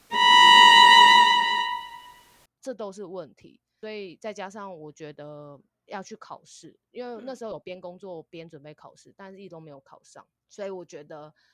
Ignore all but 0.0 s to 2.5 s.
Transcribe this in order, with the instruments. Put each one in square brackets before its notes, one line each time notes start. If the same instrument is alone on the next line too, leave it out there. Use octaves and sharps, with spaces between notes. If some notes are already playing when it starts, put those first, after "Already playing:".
[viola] A#5 B5